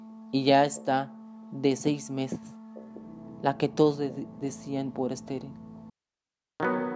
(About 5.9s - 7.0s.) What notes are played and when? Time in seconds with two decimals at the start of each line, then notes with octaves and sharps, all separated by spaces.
6.60 D#3 F#3 B3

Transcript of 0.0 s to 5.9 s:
y ya está de seis meses, la que todos decían por estéril,